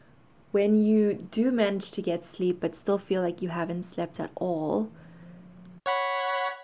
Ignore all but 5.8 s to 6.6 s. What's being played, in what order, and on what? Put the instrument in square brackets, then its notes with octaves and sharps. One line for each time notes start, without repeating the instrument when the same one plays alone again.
[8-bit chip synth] C#5 F#5 B5